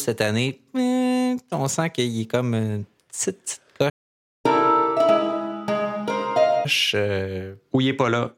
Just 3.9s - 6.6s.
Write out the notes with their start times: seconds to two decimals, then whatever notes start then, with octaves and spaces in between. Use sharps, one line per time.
4.45 E4 G4 A4 A#4 D5
4.97 E4 E5
5.09 G#3 E4
5.68 G#3
6.08 A#4 C5
6.36 D#5 F5